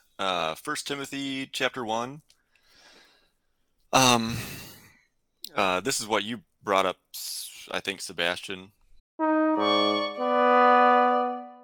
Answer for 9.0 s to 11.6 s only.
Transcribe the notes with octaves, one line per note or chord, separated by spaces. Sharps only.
D#4
G#2 D5 C#6
B3 D5